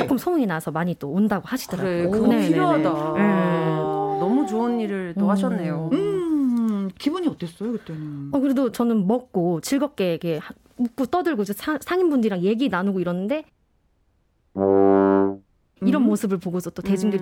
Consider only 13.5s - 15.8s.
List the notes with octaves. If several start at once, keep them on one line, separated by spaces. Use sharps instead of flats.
G2